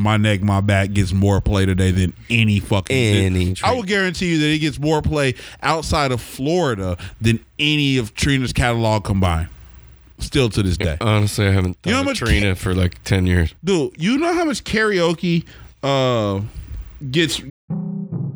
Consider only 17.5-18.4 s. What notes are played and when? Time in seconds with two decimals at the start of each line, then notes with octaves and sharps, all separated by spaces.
17.70 E3 G3
18.12 A#2 C#3 E3 F3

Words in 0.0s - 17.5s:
my neck, my back gets more play today than any fucking Any I would guarantee you that it gets more play outside of Florida than any of Trina's catalog combined. Still to this day. Honestly, I haven't thought You know how of much Trina for like ten years. Dude, you know how much karaoke uh gets